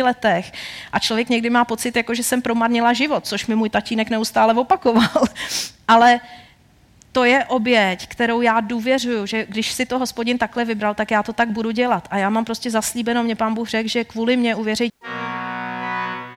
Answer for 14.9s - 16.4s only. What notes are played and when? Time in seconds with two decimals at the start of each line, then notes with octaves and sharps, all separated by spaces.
15.02 B2 F#3 A#3 A#4
15.81 B3 B4